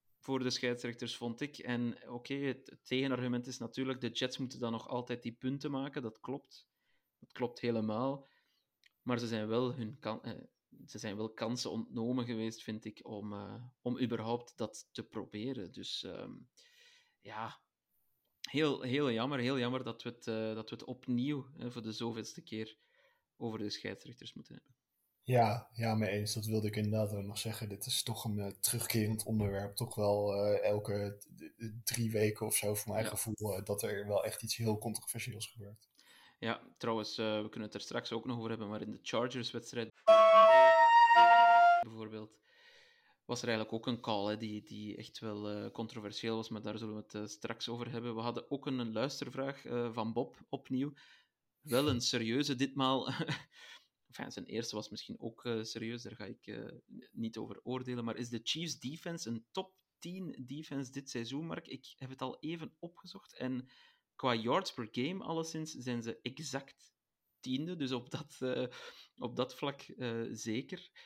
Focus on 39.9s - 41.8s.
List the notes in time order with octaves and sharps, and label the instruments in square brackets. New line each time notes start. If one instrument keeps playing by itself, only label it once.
[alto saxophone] E5 [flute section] C#6
[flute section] A#5
[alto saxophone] F5